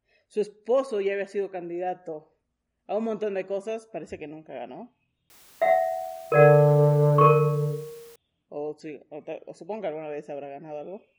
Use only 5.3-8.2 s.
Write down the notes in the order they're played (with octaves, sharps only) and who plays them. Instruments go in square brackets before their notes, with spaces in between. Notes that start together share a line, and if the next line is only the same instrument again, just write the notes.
[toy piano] E5 F#5
[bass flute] D3 [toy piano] A#4 D5 F#5
[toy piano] A#4 C#6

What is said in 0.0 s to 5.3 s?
su esposo ya había sido candidato a un montón de cosas. Parece que nunca ganó.